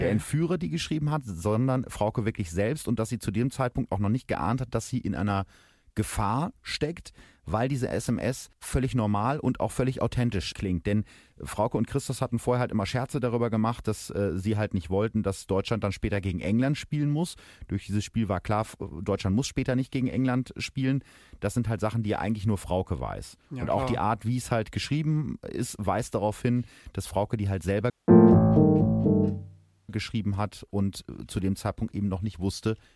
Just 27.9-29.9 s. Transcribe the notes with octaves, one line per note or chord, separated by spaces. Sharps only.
A2 F3 A#3
A1
G2 D#3 A3
A1
G2 D#3 A3